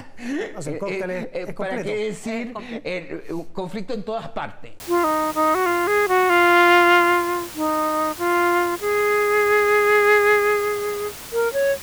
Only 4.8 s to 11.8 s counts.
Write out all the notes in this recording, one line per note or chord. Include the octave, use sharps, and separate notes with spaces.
F4
D#4
D#4
F#4
F4
G#4
F#4
F4
D#4
F4
G#4
A#4
C#5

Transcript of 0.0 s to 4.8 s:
Eh, eh, ¿Para qué decir conflicto en todas partes?